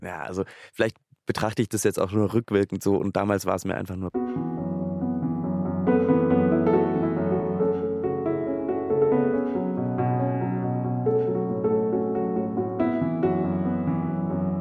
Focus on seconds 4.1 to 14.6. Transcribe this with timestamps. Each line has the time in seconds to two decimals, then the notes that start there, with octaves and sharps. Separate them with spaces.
4.14 B3 F#4
4.36 E3
4.57 F#2
4.79 F#2
5.01 B3
5.22 E3
5.44 F#2
5.65 F#2
5.87 A3 B3 B4
6.09 E3 B3 B4
6.30 F#2 B3 B4
6.52 F#2 E4
6.67 A4
6.73 A3 F#4
6.95 E3
7.03 E4
7.17 F#2
7.32 F#4
7.39 F#2
7.60 A3 C#4 A4
7.82 A3
8.03 C#3 F#4
8.25 C#3 E4
8.46 C#4
8.68 A3 F#4
8.90 C#3 A3 A4
9.02 A4
9.12 C#3 B3 B4
9.33 C#4
9.55 F#3
9.77 B2
9.98 B2
10.19 C#4
10.41 F#3
10.63 B2
10.84 B2
11.06 A3 C#4 A4
11.27 F#3
11.35 F#4
11.49 A2
11.64 A3 A4
11.71 A2
11.92 C#4 F#4
12.14 F#3 F#4
12.36 A2 F#4
12.57 A2 F#4
12.79 B3 E4
13.01 E3
13.22 F#2 F#4
13.44 F#2
13.65 B3
13.87 E3
14.08 F#2
14.30 F#2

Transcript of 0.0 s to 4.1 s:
Ja, also vielleicht betrachte ich das jetzt auch nur rückwirkend so und damals war es mir einfach nur